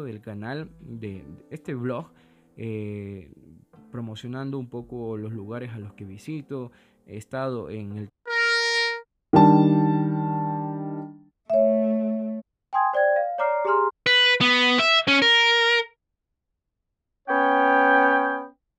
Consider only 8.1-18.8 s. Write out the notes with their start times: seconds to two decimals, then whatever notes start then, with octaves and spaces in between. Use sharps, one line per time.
8.29 A#4
9.33 D#3 G3 D4 A5
11.50 A3 C#5 E5
12.73 G5 G#5 C6 D#6 G#6
12.93 C5 D5 G5 G#6
13.16 F5
13.38 C#5 D5 A#5 D6 F6 C7
13.65 G4 G#4 G#5 A#5 C6 F6
14.06 B4
14.41 B3
14.79 E5
15.08 C#4
15.22 A#4
17.28 B3 C#4 C#5 G5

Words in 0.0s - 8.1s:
del canal, de, este blog, eh, promocionando un poco los lugares a los que visito, he estado en el